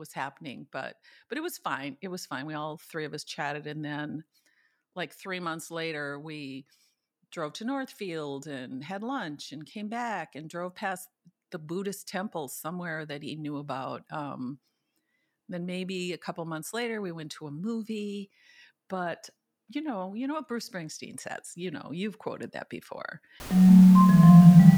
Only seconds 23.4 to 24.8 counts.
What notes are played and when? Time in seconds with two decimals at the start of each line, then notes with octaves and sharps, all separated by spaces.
23.51 F#3
23.69 A3
23.95 C6
24.09 E3
24.23 F3
24.42 D#3
24.60 G3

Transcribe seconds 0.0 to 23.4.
was happening, but but it was fine. It was fine. We all three of us chatted, and then like three months later, we drove to Northfield and had lunch and came back and drove past the Buddhist temple somewhere that he knew about. Um, Then maybe a couple months later, we went to a movie. But you know, you know what Bruce Springsteen says. You know, you've quoted that before.